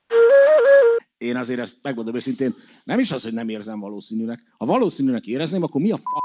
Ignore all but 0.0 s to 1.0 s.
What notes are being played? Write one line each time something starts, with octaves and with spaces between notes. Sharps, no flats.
A#4
C#5
D#5
A#4
C#5
A#4